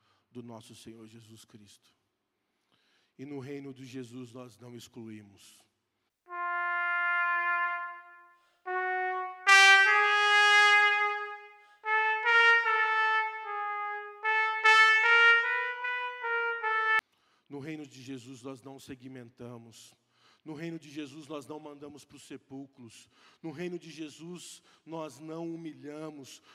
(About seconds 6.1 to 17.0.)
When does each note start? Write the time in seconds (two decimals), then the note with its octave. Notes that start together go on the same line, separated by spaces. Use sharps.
6.29 F4
8.67 F#4
9.47 G4
9.87 G#4
11.85 A4
12.25 A#4
12.65 A4
13.45 G#4
14.24 A4
14.64 A4
15.03 A#4
15.43 B4
15.83 B4
16.23 A#4
16.63 A4